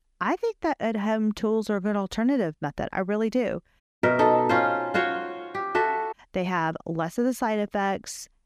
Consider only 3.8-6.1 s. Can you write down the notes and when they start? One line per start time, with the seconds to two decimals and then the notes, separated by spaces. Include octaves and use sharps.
4.03 B2 A#4 E5
4.19 D#4 A4
4.49 C#4 F4 C5
4.94 F4 F#4 C5 C#5
5.55 G4
5.75 F#4 A4 E5